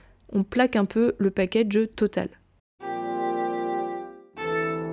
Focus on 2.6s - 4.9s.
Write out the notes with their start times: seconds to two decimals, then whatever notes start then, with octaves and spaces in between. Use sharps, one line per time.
2.81 A#1 A#2 G3 C4 F4 G4
4.36 D2 C3 E3 A4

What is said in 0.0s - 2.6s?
On plaque un peu le package total.